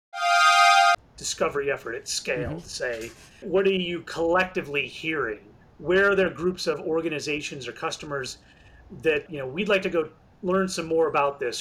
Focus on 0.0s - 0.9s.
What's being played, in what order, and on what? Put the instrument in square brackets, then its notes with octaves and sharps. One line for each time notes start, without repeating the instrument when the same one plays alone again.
[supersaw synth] F5 G5 D#6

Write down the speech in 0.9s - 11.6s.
discovery effort at scale mm-hmm. to say, what are you collectively hearing? Where are there groups of organizations or customers that, you know, we'd like to go learn some more about this?